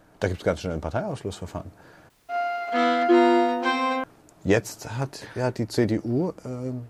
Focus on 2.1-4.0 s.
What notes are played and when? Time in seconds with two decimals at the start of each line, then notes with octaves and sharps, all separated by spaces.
2.31 F5
2.72 B3 E4 F5
3.08 B3 F4 A#5
3.62 C4 C5 G5